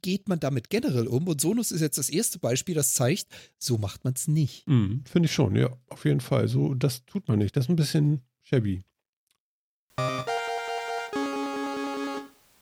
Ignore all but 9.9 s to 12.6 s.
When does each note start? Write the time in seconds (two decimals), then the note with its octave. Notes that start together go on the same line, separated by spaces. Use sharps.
9.98 C3 D#5 D6
10.27 A#4 F5 G5
11.13 C#4 G#4